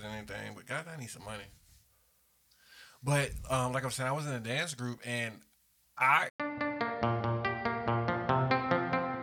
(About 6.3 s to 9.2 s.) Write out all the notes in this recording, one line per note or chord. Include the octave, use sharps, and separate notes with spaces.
D4
D4
A#3
A#2
A#2
G4
A#3
A#2
F3
C3
C4
F3
C4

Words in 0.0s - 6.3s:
than anything. But God, I need some money. But um, like I was saying, I was in a dance group, and I